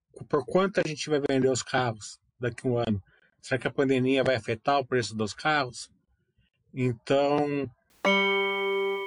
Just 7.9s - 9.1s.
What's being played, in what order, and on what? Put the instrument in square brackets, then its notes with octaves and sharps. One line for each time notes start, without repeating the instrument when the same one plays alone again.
[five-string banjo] G3 [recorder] G4 [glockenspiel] B5 C#7 G7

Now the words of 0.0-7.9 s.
por quanto a gente vai vender os carros daqui a um ano? Será que a pandemia vai afetar o preço dos carros? Então,